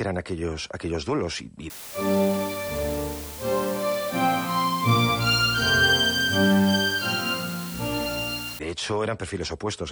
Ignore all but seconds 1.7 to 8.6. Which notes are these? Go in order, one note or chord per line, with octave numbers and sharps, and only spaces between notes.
G2 G3 A#3 D4 D5
D5
D2 D3 A#3 D4
A#2 G3 D4 C5
D5
A#2 F3 C4 G5
C6
A#1 A#2 A#3 D6
F6
F2 C3 A#3 G6
G2 G3 D4
G6
A#2 F3 C4 F6
A#1 A#2 A#3 D4 F6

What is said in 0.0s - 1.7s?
eran aquellos, aquellos duelos, y,